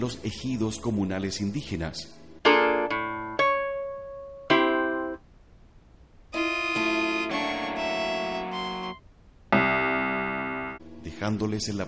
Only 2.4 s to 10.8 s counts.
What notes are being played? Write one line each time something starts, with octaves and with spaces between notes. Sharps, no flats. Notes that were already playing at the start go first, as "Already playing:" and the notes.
A#3 D4 F4 G#4 A4
A2
C#5
C4 E4 G4 C5
E4 F4 D#5 D#6
F#2 A3 E4
F#3 A#3 D4 C#6
E5
C6
C2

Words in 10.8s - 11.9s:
dejándoles en la